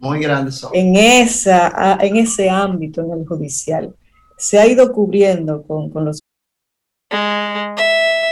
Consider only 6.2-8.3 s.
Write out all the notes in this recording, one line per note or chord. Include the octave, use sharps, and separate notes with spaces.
G#3
E5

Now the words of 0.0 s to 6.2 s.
Muy grande. En, esa, en ese ámbito, en el judicial. Se ha ido cubriendo con, con los